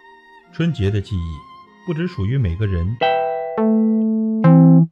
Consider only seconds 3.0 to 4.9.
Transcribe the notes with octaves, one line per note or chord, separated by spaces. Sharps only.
B4 E5 G5
A3
E3 C4